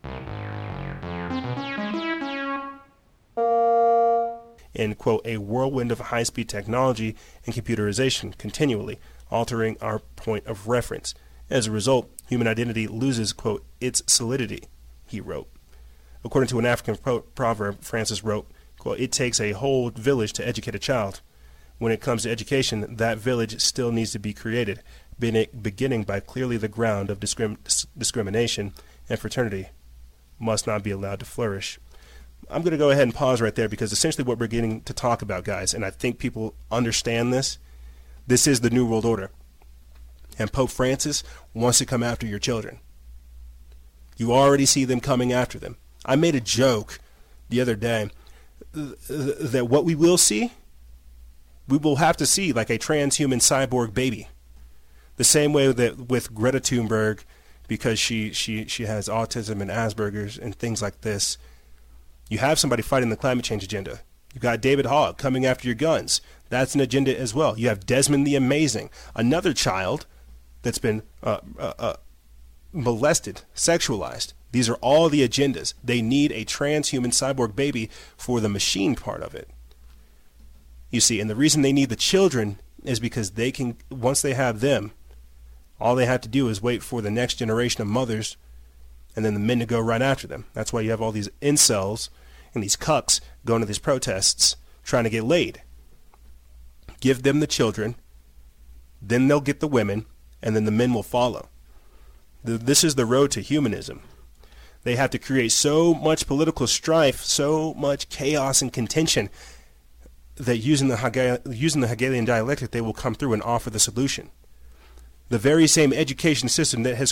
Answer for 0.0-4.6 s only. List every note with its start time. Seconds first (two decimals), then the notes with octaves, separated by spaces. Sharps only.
0.04 C2
0.27 G#1
0.52 G#1
0.69 F#1
1.03 F2
1.30 C4
1.44 B2
1.57 C#4
1.78 G#3
1.94 E4
2.21 C#4
3.37 A#3